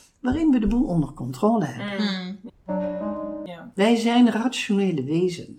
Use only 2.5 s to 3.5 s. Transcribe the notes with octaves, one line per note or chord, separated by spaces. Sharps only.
F#3 D4
G#3 D#4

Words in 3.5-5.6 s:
Ja. Wij zijn rationele wezen.